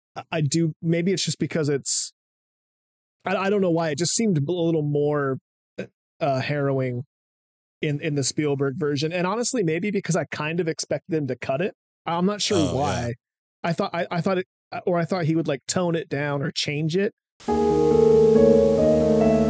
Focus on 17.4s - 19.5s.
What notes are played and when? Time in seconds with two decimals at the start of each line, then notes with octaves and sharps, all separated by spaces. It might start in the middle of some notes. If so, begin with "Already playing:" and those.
17.47 D#2 G#4
17.70 D#3
17.91 D#2 A4
18.13 A3
18.34 D#2 C#5
18.56 D#3
18.77 D#2 D#5
19.00 A3
19.21 D#2 E5